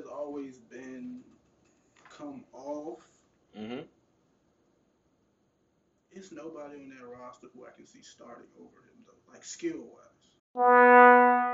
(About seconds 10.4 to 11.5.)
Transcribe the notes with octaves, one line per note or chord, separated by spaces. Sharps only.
B3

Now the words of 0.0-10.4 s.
always been come off. Mm-hmm. It's nobody on that roster who I can see starting over him though, like skill wise.